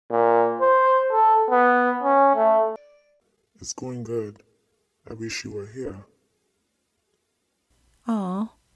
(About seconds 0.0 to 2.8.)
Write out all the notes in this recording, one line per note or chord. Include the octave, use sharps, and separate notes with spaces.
A#2
C5
A4
B3
C#4
A3